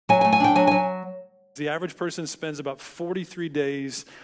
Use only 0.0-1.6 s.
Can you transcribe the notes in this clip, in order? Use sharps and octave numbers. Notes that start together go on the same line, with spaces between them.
F#3 G#5
G#5
A3
G#5
D4 G5
F#3 G#5
G#5
F#3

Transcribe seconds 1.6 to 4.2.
The average person spends about 43 days